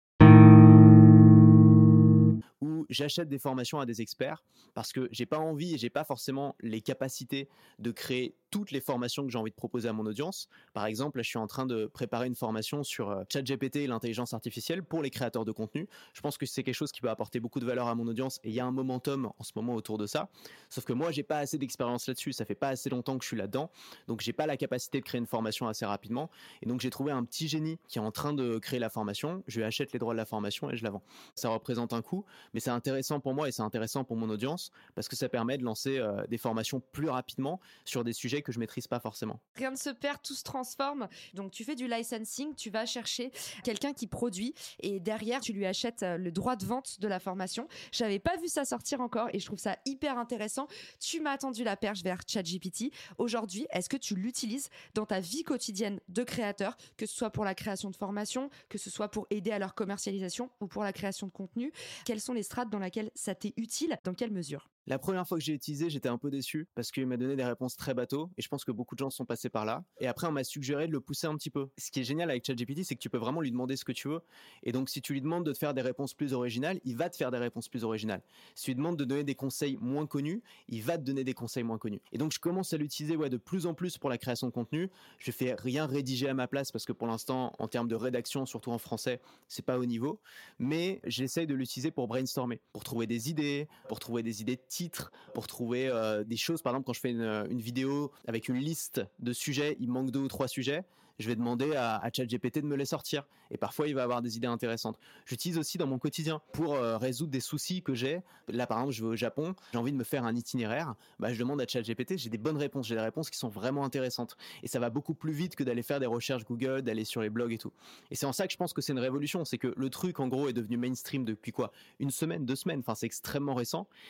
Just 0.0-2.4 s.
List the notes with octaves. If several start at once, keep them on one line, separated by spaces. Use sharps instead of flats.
A2 D#3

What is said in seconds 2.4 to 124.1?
où j'achète des formations à des experts parce que j'ai pas envie et j'ai pas forcément les capacités de créer toutes les formations que j'ai envie de proposer à mon audience. Par exemple, là, je suis en train de préparer une formation sur euh, ChatGPT et l'intelligence artificielle pour les créateurs de contenu. Je pense que c'est quelque chose qui peut apporter beaucoup de valeur à mon audience et il y a un momentum en ce moment autour de ça. Sauf que moi, j'ai pas assez d'expérience là-dessus. Ça fait pas assez longtemps que je suis là-dedans. Donc, j'ai pas la capacité de créer une formation assez rapidement. Et donc, j'ai trouvé un petit génie qui est en train de créer la formation. Je lui achète les droits de la formation et je la vends. Ça représente un coût, mais c'est intéressant pour moi et c'est intéressant pour mon audience parce que ça permet de lancer euh, des formations plus rapidement sur des sujets que je maîtrise pas forcément. Rien ne se perd, tout se transforme. Donc tu fais du licensing, tu vas chercher quelqu'un qui produit et derrière tu lui achètes euh, le droit de vente de la formation. J'avais pas vu ça sortir encore et je trouve ça hyper intéressant. Tu m'as attendu la perche vers ChatGPT. Aujourd'hui, est-ce que tu l'utilises dans ta vie quotidienne de créateur, que ce soit pour la création de formation, que ce soit pour aider à leur commercialisation ou pour la création de contenu? Quelles sont les strates dans lesquelles ça t'est utile? Dans quelle mesure? La première fois que j'ai utilisé, j'étais un peu déçu parce qu'il m'a donné des réponses très bateaux et je pense que beaucoup de gens sont passés par là. Et après, on m'a suggéré de le pousser un petit peu. Ce qui est génial avec ChatGPT, c'est que tu peux vraiment lui demander ce que tu veux. Et donc, si tu lui demandes de te faire des réponses plus originales, il va te faire des réponses plus originales. Si tu lui demandes de donner des conseils moins connus, il va te donner des conseils moins connus. Et donc, je commence à l'utiliser ouais, de plus en plus pour la création de contenu. Je fais rien rédiger à ma place parce que pour l'instant, en termes de rédaction, surtout en français, c'est pas au niveau. Mais j'essaye de l'utiliser pour brainstormer, pour trouver des idées, pour trouver des idées titres, pour trouver euh, des choses. Par exemple, quand je fais une, une, vidéo avec une liste de sujets, il manque deux ou trois sujets je vais demander à, à ChatGPT de me les sortir. Et parfois, il va avoir des idées intéressantes. J'utilise aussi dans mon quotidien pour euh, résoudre des soucis que j'ai. Là, par exemple, je vais au Japon, j'ai envie de me faire un itinéraire. Bah, je demande à ChatGPT, j'ai des bonnes réponses, j'ai des réponses qui sont vraiment intéressantes. Et ça va beaucoup plus vite que d'aller faire des recherches Google, d'aller sur les blogs et tout. Et c'est en ça que je pense que c'est une révolution. C'est que le truc, en gros, est devenu mainstream depuis quoi? Une semaine, deux semaines. Enfin, c'est extrêmement récent.